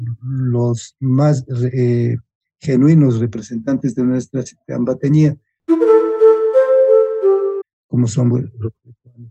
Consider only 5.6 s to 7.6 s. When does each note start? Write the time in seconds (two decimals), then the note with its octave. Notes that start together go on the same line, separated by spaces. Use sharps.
5.69 E4
5.80 A#4
5.86 A4
6.20 A4
6.54 C5
6.88 A4
7.22 G4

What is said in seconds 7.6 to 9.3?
como son los